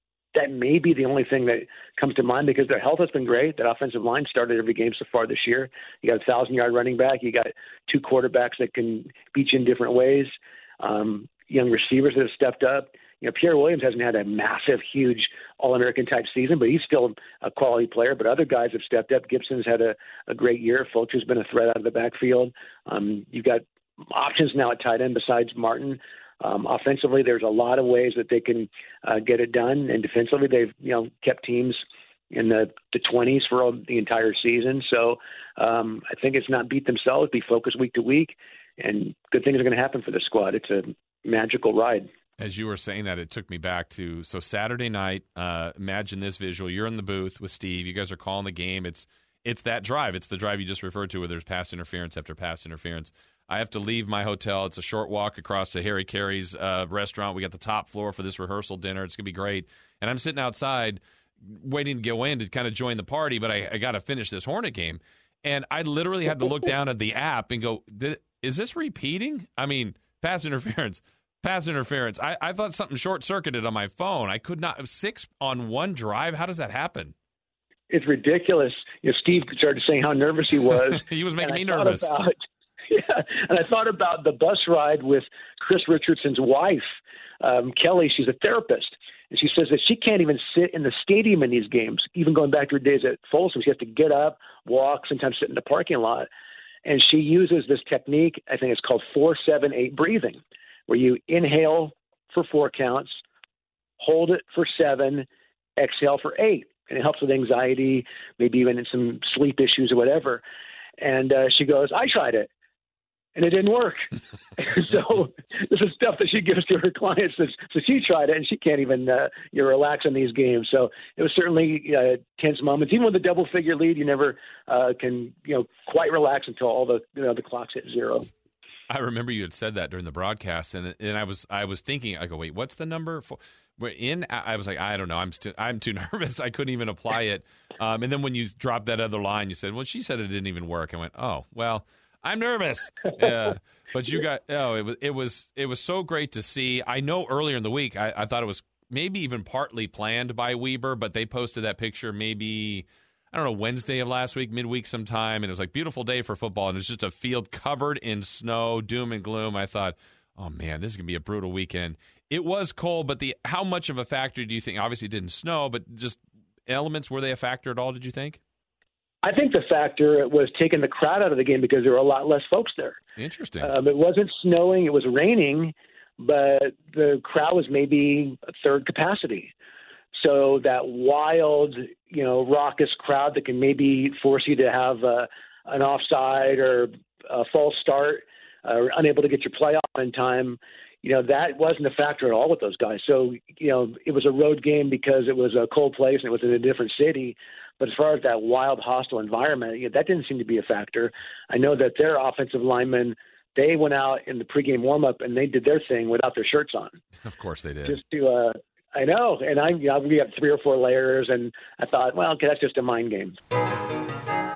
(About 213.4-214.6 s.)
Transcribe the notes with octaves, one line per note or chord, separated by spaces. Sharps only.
B2 F#3 B3 D#4 G#4
F#3
G#2 G#3
B2 D#3
C#3
D#3 F#3 D#4 G#4